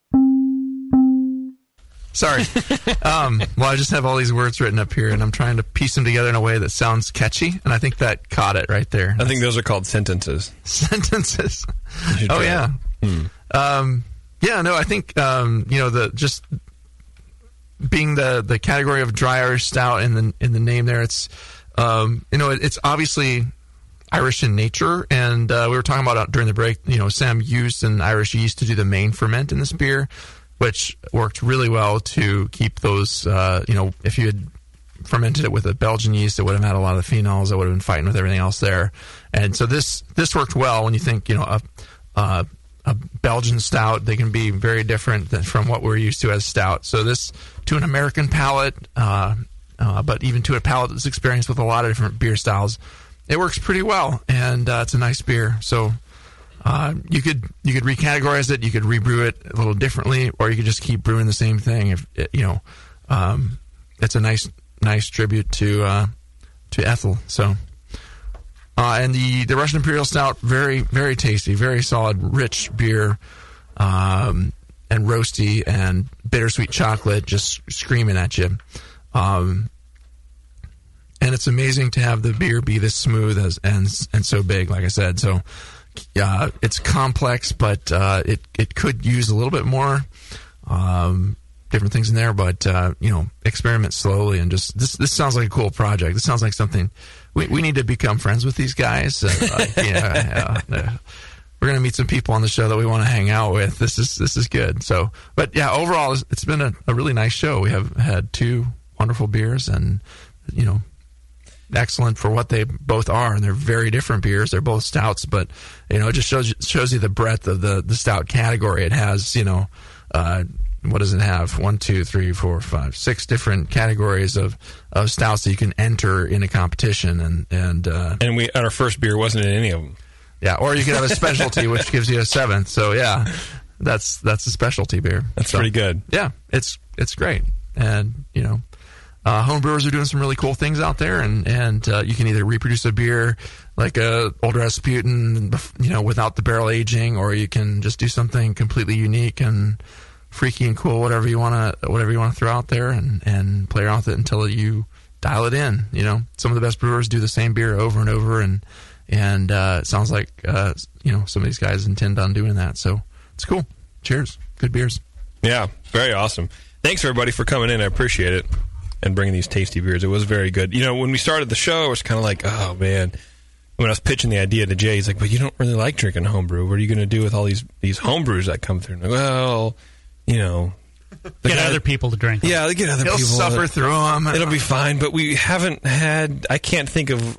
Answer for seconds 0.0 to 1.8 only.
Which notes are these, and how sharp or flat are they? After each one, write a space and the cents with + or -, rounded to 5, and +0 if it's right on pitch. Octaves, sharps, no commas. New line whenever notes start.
C4 +25
C4 -5